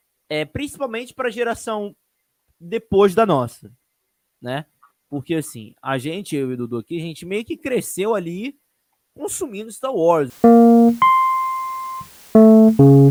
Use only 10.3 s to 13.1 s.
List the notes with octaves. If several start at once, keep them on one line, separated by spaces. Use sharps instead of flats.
A#3
C6
A3
C#3